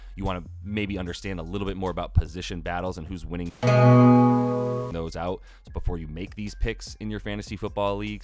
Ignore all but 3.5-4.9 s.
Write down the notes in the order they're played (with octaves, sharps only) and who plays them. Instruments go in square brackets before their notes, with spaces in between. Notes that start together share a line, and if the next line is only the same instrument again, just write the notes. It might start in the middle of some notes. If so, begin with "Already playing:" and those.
[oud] B2 G#3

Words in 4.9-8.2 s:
those out before you make these picks in your fantasy football league.